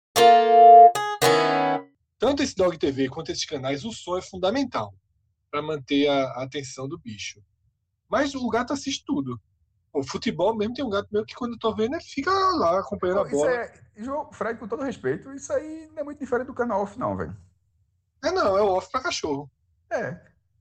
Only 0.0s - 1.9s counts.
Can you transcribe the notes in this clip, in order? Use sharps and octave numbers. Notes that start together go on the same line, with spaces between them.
A#3 F4 A4
G#4
D#3 B3 C#4 E4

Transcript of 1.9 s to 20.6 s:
Tanto esse Dog TV quanto esses canais, o som é fundamental. para manter a, a, atenção do bicho. Mas o gato assiste tudo. O futebol mesmo tem um gato meu que quando eu tô vendo ele fica lá acompanhando a bola. É, João, Fred, com todo respeito, isso aí não é muito diferente do canal off, não, velho. É não, é o off pra cachorro. É.